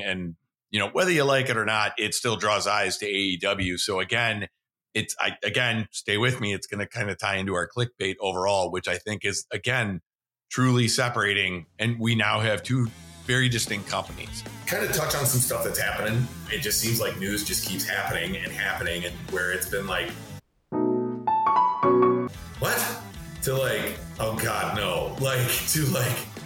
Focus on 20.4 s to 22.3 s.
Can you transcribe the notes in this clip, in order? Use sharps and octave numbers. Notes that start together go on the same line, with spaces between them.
B2 A3 D#4
A5
C#6
B5
B2 F#3 C#4 C#6
C#6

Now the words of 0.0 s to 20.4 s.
And, you know, whether you like it or not, it still draws eyes to AEW. So again, it's I, again, stay with me. It's going to kind of tie into our Kliq Bate overall, which I think is again truly separating. And we now have two very distinct companies. Kind of touch on some stuff that's happening. It just seems like news just keeps happening and happening, and where it's been like,